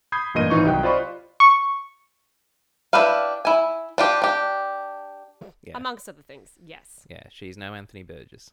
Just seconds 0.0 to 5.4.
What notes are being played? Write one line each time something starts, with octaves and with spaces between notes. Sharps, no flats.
B5 D#6 G6 G#6 C7
A1 G2 A#2 D#5 D#7
G#1 E3 D#4 F4 C#6
C2 F#3 G4 D#5 G5 F#6
F4 C5 D5 D#5 B5 C#6
C#6
D4 E4 G4 B4 F5
E4 G#5
D4 F4 G4
D4 G4